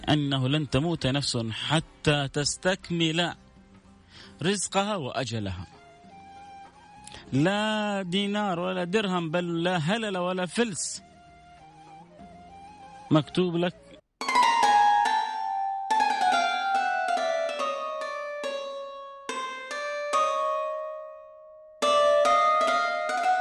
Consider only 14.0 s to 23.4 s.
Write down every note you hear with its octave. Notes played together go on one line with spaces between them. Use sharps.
C#6
C6
B5
A#5 C6
G#5 A#5
G5 A5
A5
G#5
G5
F#5 G#5
F5 G5
E5 F#5
F5
D5 E5
E5
C#5 D#5
D5
C#5
C5
D5
C#5 D#5
D5 E5
D#5 F5
E5
D#5 F5
F#5
F5
E5 F#5